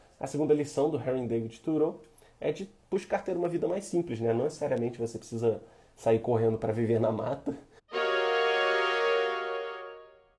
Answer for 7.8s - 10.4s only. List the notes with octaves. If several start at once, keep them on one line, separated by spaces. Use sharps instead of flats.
F#4 G4 A#4 C#5 D#5 F5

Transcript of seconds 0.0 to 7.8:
a segunda lição do Harry David Thoreau é de buscar ter uma vida mais simples, né? Não necessariamente você precisa sair correndo para viver na mata,